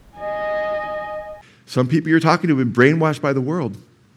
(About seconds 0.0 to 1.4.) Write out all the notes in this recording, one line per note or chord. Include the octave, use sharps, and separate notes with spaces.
D#5 G#5